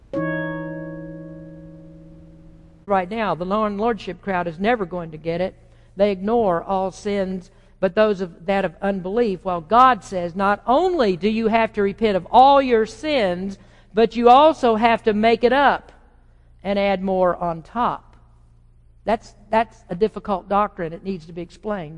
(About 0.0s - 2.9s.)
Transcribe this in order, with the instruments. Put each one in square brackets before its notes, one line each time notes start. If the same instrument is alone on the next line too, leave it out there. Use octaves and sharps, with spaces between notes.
[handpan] E3 D#4 E4 C#5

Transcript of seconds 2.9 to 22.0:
right now, the Lordship crowd is never going to get it. They ignore all sins, but those of that of unbelief. While God says, not only do you have to repent of all your sins, but you also have to make it up and add more on top. That's, that's a difficult doctrine. It needs to be explained,